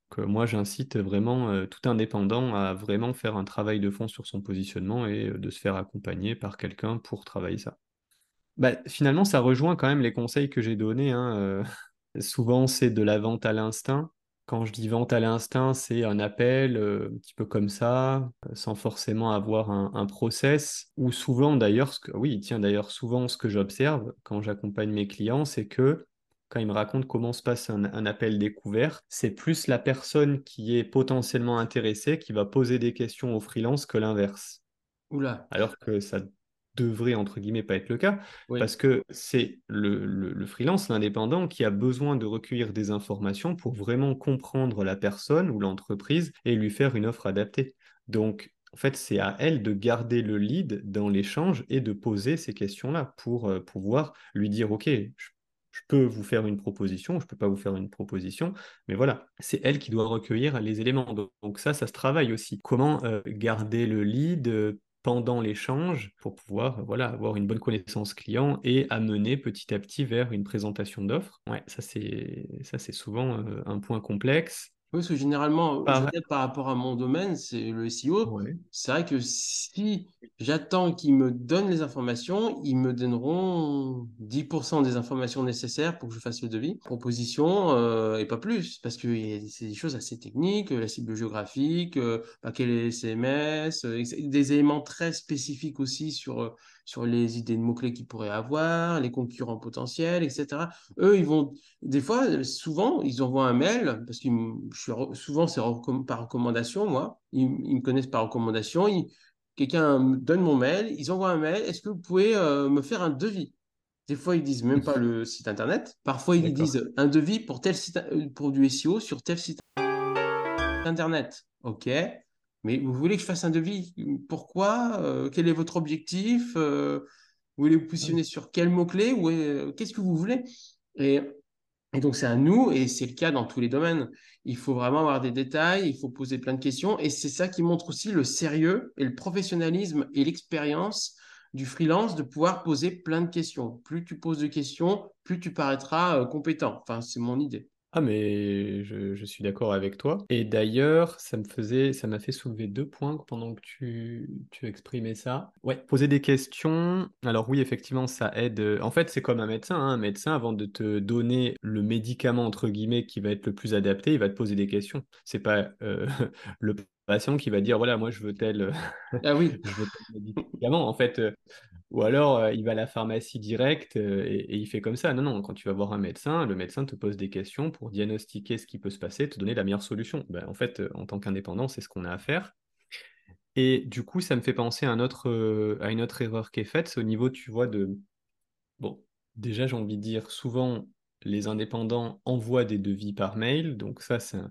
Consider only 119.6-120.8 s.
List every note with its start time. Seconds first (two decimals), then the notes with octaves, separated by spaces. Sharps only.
119.77 C#3 G4 G#4 D6
120.15 A4 A#4 C#5
120.45 E4
120.58 C#2 D6 G6 G#6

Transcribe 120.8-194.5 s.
internet. OK. Mais vous voulez que je fasse un devis? Pourquoi? Euh, quel est votre objectif? Euh, vous voulez vous positionner sur quel mot-clé? Ou, euh, qu'est-ce que vous voulez? Et et donc, c'est à nous, et c'est le cas dans tous les domaines. Il faut vraiment avoir des détails, il faut poser plein de questions, et c'est ça qui montre aussi le sérieux et le professionnalisme et l'expérience du freelance de pouvoir poser plein de questions. Plus tu poses de questions, plus tu paraîtras euh, compétent. Enfin, c'est mon idée. Ah mais je, suis d'accord avec toi. Et d'ailleurs, ça me faisait, ça m'a fait soulever deux points pendant que tu, tu exprimais ça. Ouais, poser des questions. Alors oui, effectivement, ça aide. En fait, c'est comme un médecin. hein. Un médecin, avant de te donner le médicament entre guillemets qui va être le plus adapté, il va te poser des questions. C'est pas euh, le patient qui va dire voilà, moi je veux tel, Ah oui, je veux tel médicament. En fait, euh, ou alors, euh, il va à la pharmacie directe euh, et, et il fait comme ça. Non, non, quand tu vas voir un médecin, le médecin te pose des questions pour diagnostiquer ce qui peut se passer, te donner la meilleure solution. Ben, en fait, euh, en tant qu'indépendant, c'est ce qu'on a à faire. Et du coup, ça me fait penser à, un autre, euh, à une autre erreur qui est faite, c'est au niveau, tu vois, de, Bon, déjà, j'ai envie de dire, souvent, les indépendants envoient des devis par mail. Donc ça,